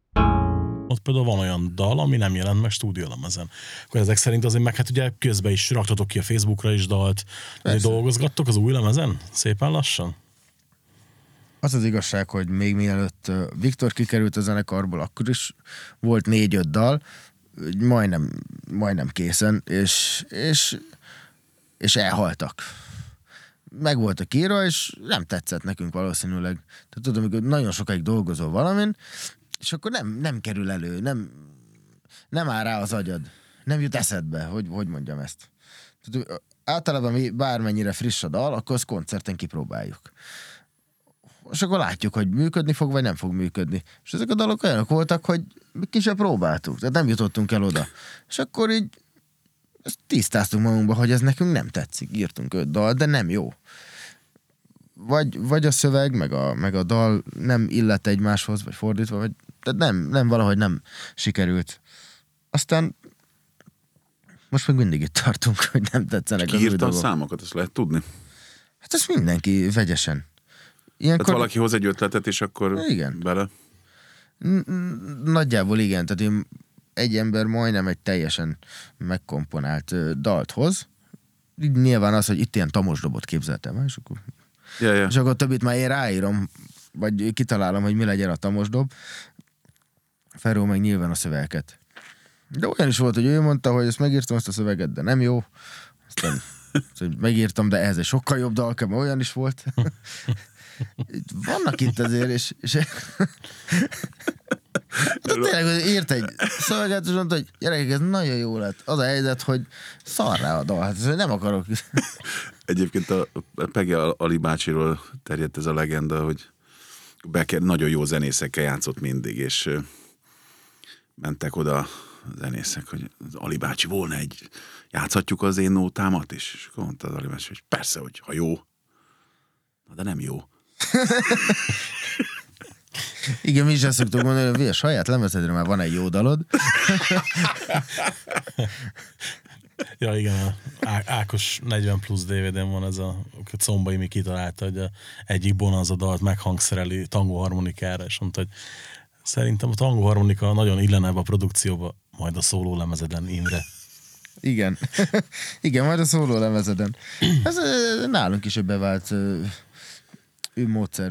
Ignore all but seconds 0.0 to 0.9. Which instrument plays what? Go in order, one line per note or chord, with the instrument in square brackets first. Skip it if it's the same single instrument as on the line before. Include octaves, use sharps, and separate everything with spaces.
[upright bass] A#1 [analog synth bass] F2 [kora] A2 G#3 C#4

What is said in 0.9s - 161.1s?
ott például van olyan dal, ami nem jelent meg stúdiólemezen. Akkor ezek szerint azért meg hát ugye közben is raktatok ki a Facebookra is dalt, Persze. dolgozgattok az új lemezen? Szépen lassan? Az az igazság, hogy még mielőtt Viktor kikerült a zenekarból, akkor is volt négy-öt dal, majdnem, majdnem készen, és, és, és elhaltak. Meg voltak írva, és nem tetszett nekünk valószínűleg. Tehát tudom, amikor nagyon sokáig dolgozol valamin, és akkor nem, nem kerül elő, nem, nem áll rá az agyad. Nem jut eszedbe, hogy, hogy mondjam ezt. Tehát, általában mi bármennyire friss a dal, akkor azt koncerten kipróbáljuk és akkor látjuk, hogy működni fog, vagy nem fog működni. És ezek a dalok olyanok voltak, hogy ki sem próbáltuk, tehát nem jutottunk el oda. És akkor így ezt tisztáztunk magunkba, hogy ez nekünk nem tetszik. Írtunk öt dal, de nem jó. Vagy, vagy a szöveg, meg a, meg a dal nem illet egymáshoz, vagy fordítva, vagy, tehát nem, nem, valahogy nem sikerült. Aztán most még mindig itt tartunk, hogy nem tetszenek az Ki új írta a számokat, ezt lehet tudni. Hát ezt mindenki vegyesen. Ilyenkor... Tehát valaki hoz egy ötletet, és akkor Igen. bele. Nagyjából igen, tehát én egy ember majdnem egy teljesen megkomponált dalt hoz. Nyilván az, hogy itt ilyen tamos dobot képzeltem el, és akkor, Ja, ja. és akkor többit már én ráírom, vagy kitalálom, hogy mi legyen a tamos dob. Feró meg nyilván a szövegeket. De olyan is volt, hogy ő mondta, hogy ezt megírtam ezt a szöveget, de nem jó. Aztán hogy megírtam, de ehhez egy sokkal jobb dal kell, mert olyan is volt. Vannak itt azért, és, és Hát tényleg, hogy írt egy és mondta, hogy gyerekek, ez nagyon jó lett. Az a helyzet, hogy szar rá a dal. Hát nem akarok. Egyébként a Pege Ali bácsiról terjedt ez a legenda, hogy Becker nagyon jó zenészekkel játszott mindig, és mentek oda a zenészek, hogy az Ali bácsi volna egy, játszhatjuk az én nótámat is? És akkor mondta az Ali bácsi, hogy persze, hogy ha jó. De nem jó. Igen, mi is ezt szoktuk mondani, hogy a saját lemezedre már van egy jó dalod. Ja, igen, a Ákos 40 plusz DVD-n van ez a, a Combai mi kitalálta, hogy a egyik bonanza dalt meghangszereli tangó harmonikára, és mondta, hogy szerintem a tangó harmonika nagyon illene a produkcióba, majd a szóló lemezeden Imre. Igen. Igen, majd a szóló lemezeden. Ez nálunk is egy bevált ő módszer